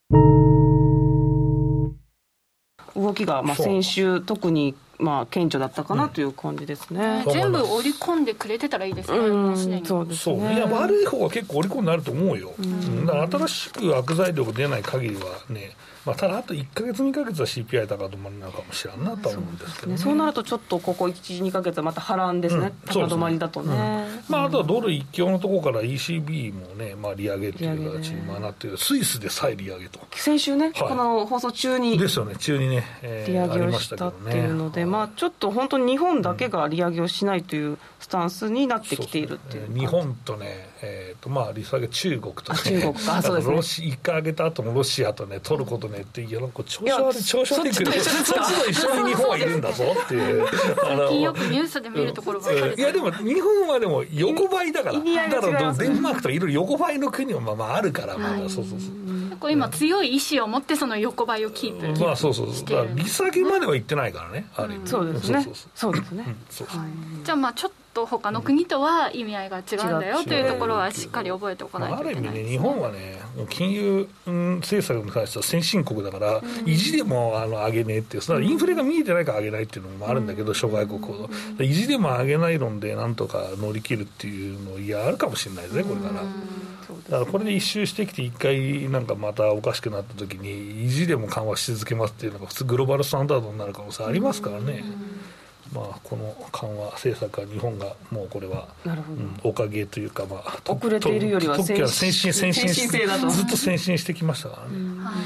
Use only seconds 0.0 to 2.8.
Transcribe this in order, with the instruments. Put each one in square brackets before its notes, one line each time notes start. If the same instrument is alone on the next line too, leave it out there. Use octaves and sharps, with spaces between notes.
[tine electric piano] G#1 B2 D3 D#4 A4 A#5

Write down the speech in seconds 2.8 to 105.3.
動きが、まあ、先週、特にまあ、顕著だったかなという感じですね、うん、全部織り込んでくれてたらいいですね、うん、そうですね。いや悪い方は結構織り込んであると思うよ、うん、だから新しく悪材料が出ない限りはね まあ、ただあと1か月、2か月は CPI 高止まりなのかもしれんなと思うんですけど、ね、そうなると、ちょっとここ1、2か月はまた波乱ですね、高止まりだとね。まあ、あとはドル一強のところから ECB もね、まあ、利上げという形になっている、スイスで再利上げと。先週ね、はい、この放送中に。ですよね、中にね、えー、利上げをしたっていうので、ね、まあ、ちょっと本当に日本だけが利上げをしないというスタンスになってきているっていう、ね、日本とね、えーとまあ、利下げ中国とね、中国あそうですね、ロシ1回上げた後もロシアとね、取ることねっていやなんか調子悪い調子悪い国そっちと一緒に日本はいるんだぞっていう。最近よくニュースで見るところばかりいやでも日本はでも横ばいだからだからデンマークとかいろいろ横ばいの国はまあまああるからまだそうそうそう。構今強い意志を持ってその横ばいをキープまあそうそうそう。利下げまでは行ってないからね、ある意味。そうですね。そうですね。じゃあまあちょっと他の国とは意味合いが違うんだよというところはしっかり覚えておかないといけない、あ、る意味ね日本はね金融政策に関しては先進国だから、意地でもあの上げねえっていうそインフレが見えてないから上げないっていうのもあるんだけど、諸外国ほど。意地でも上げない論でなんとか乗り切るっていうのいやあるかもしれないですねこれから。だからこれで一周してきて、一回なんかまたおかしくなったときに、意地でも緩和し続けますっていうのが、普通、グローバルスタンダードになる可能性ありますからね。まあ、この緩和政策は日本がもうこれは、うん、おかげというか、まあ、遅れているよりは先進先進ずっと先進してきましたからね。